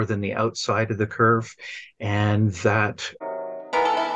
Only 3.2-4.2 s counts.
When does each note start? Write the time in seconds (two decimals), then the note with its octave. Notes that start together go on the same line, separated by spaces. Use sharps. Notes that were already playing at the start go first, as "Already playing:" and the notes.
Already playing: C3 D#3 F#3
3.73 E3 G#3 B3 A#4
3.85 A4
3.97 E4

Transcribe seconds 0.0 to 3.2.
than the outside of the curve. And that